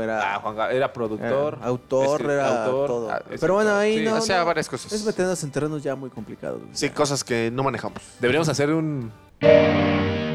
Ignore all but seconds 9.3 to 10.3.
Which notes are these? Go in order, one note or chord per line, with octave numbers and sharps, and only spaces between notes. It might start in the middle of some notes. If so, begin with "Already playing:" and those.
F#2 D#3 A#3 D4 A#4 D5 D#5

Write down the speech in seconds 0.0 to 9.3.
era. Ah, Juan Ga- era productor. era autor, era autor, todo. ah, Pero bueno, ahí sí. no. hacía no, varias cosas. Es meternos en terrenos ya muy complicados. Sí, cosas que no manejamos. Deberíamos hacer un...